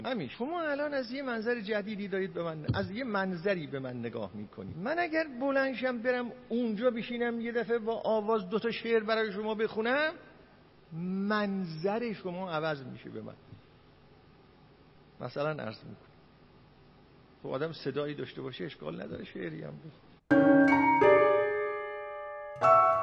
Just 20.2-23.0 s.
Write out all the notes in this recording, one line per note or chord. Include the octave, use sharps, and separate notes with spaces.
D#3 C#4 G6
A#5 C#7
G#4 D5
E5 F#5 C#6 E6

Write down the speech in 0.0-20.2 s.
همیشه شما الان از یه منظر جدیدی دارید به من از یه منظری به من نگاه می‌کنید. من اگر بلنشم برم اونجا بشینم یه دفعه با آواز دوتا شعر برای شما بخونم منظر شما عوض میشه به من. مثلا عرض می‌کنم. خب آدم صدایی داشته باشه اشکال نداره شعری هم